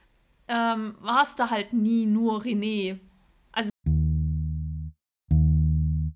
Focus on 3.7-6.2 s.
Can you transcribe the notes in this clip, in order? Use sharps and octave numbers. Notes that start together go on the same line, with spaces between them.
D#2
D#2